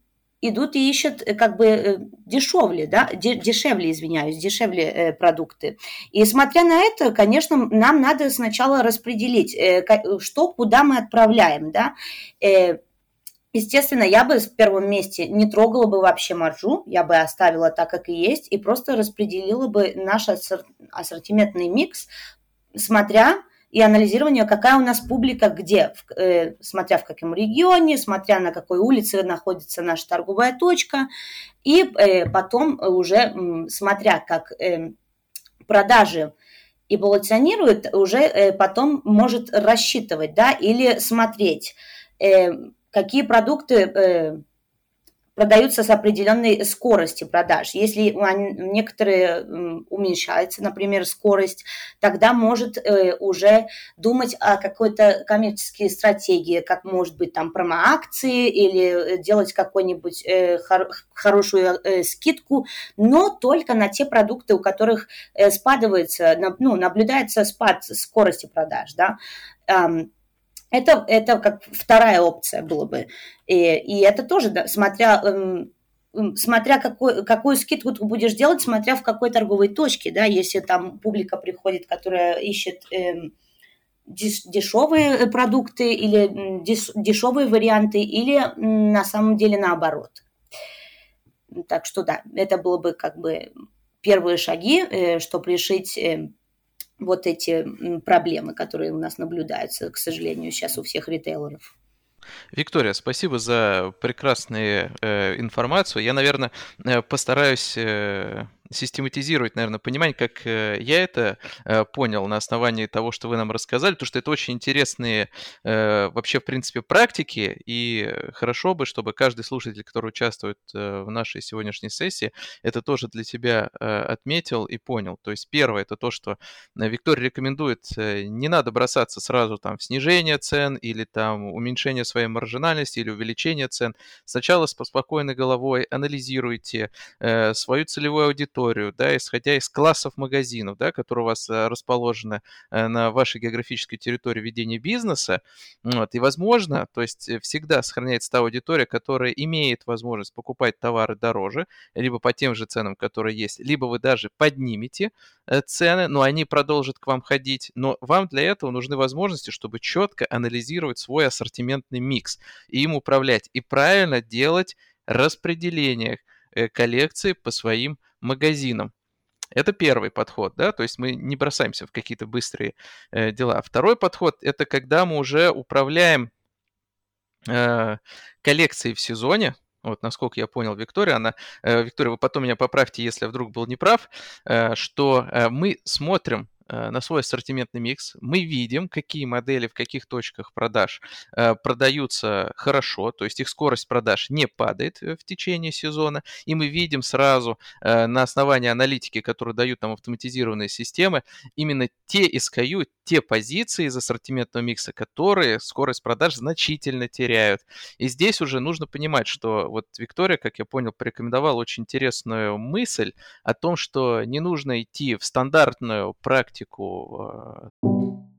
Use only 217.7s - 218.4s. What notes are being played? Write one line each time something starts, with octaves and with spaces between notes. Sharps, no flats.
B2 G3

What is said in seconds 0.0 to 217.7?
идут и ищут э, как бы э, дешевле, да, дешевле, извиняюсь, дешевле э, продукты. И смотря на это, конечно, нам надо сначала распределить, что куда мы отправляем, да. Естественно, я бы в первом месте не трогала бы вообще маржу, я бы оставила так, как и есть, и просто распределила бы наш ассортиментный микс, смотря и анализирование, какая у нас публика, где, э, смотря в каком регионе, смотря на какой улице находится наша торговая точка, и э, потом уже, смотря как э, продажи эволюционируют, уже потом может рассчитывать, да, или смотреть, какие продукты продаются с определенной скоростью продаж. Если некоторые уменьшается, например, скорость, тогда может э, уже думать о какой-то коммерческой стратегии, как может быть там промо-акции или делать какую-нибудь э, хорошую э, скидку, но только на те продукты, у которых спадывается, ну, наблюдается спад скорости продаж, да. Это, это как вторая опция была бы. И, и это тоже, да, смотря, эм, смотря какой, какую скидку ты будешь делать, смотря в какой торговой точке, да, если там публика приходит, которая ищет эм, дешевые продукты или дешевые варианты, или на самом деле наоборот. Так что да, это было бы как бы первые шаги, э, чтобы решить э, вот эти проблемы, которые у нас наблюдаются, к сожалению, сейчас у всех ритейлеров. Виктория, спасибо за прекрасную э, информацию. Я, наверное, э, постараюсь э, систематизировать, наверное, понимание, как э, я это э, понял на основании того, что вы нам рассказали, потому что это очень интересные э, вообще, в принципе, практики, и хорошо бы, чтобы каждый слушатель, который участвует в нашей сегодняшней сессии, это тоже для себя отметил и понял. То есть первое, это то, что Виктория рекомендует, не надо бросаться сразу там в снижение цен или там уменьшение своей маржинальности или увеличение цен. Сначала с спокойной головой анализируйте свою целевую аудиторию, аудиторию, да, исходя из классов магазинов, да, которые у вас э, расположены э, на вашей географической территории ведения бизнеса. Вот, и, возможно, то есть э, всегда сохраняется та аудитория, которая имеет возможность покупать товары дороже, либо по тем же ценам, которые есть, либо вы даже поднимете цены, но они продолжат к вам ходить. Но вам для этого нужны возможности, чтобы четко анализировать свой ассортиментный микс и им управлять, и правильно делать распределение коллекции по своим магазинам. Это первый подход, да, то есть мы не бросаемся в какие-то быстрые э, дела. Второй подход– это когда мы уже управляем э, коллекцией в сезоне, вот насколько я понял Виктория, она, э, Виктория, вы потом меня поправьте, если я вдруг был неправ, э, что э, мы смотрим Э, на свой ассортиментный микс. Мы видим, какие модели в каких точках продаж э, продаются хорошо, то есть их скорость продаж не падает э, в течение сезона, и мы видим сразу на основании аналитики, которую дают нам автоматизированные системы, именно те SKU, те позиции из ассортиментного микса, которые скорость продаж значительно теряют. И здесь уже нужно понимать, что вот Виктория, как я понял, порекомендовала очень интересную мысль о том, что не нужно идти в стандартную практику, э,